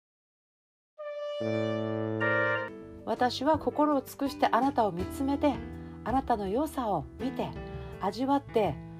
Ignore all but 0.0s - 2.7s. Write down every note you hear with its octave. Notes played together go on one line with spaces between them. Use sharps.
D5
A2
A#4 C5 D5 A#5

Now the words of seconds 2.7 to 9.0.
私は心を尽くしてあなたを見つめてあなたの良さを見て味わって